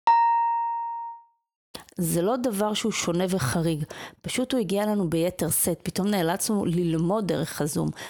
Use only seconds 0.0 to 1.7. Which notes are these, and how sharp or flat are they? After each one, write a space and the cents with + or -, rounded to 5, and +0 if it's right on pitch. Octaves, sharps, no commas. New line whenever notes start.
A#5 -5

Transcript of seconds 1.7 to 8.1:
זה לא דבר שהוא שונה וחריג, פשוט הוא הגיע לנו ביתר שאת, פתאום נאלצנו ללמוד דרך הזום,